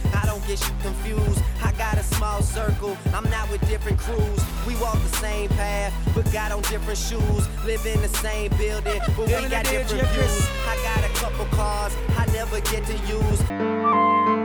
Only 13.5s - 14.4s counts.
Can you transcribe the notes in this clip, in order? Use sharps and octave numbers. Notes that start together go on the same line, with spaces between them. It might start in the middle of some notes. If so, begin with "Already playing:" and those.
Already playing: G2
A3
D6
G2 C6
A3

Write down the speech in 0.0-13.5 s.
I don't get you confused. I got a small circle. I'm not with different crews. We walk the same path, but got on different shoes. Live in the same building, but we got different views. I got couple cars I never get to use.